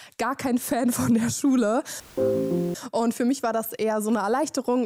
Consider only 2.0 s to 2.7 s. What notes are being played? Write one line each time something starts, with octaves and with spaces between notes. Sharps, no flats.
A2 G4 C5
A1
F3